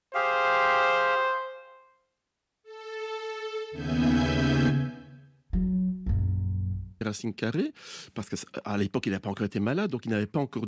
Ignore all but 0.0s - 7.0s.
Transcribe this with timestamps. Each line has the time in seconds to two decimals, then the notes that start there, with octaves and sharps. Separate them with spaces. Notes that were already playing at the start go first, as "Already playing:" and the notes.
0.15 G4 G#4 C5 F5
2.63 A4
3.71 D#2 C#3 B3 E5 G#5 G6
5.53 F#3
6.06 A#1 F#2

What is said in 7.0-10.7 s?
Racing Carré, parce que à l'époque, il n'avait pas encore été malade, donc il n'avait pas encore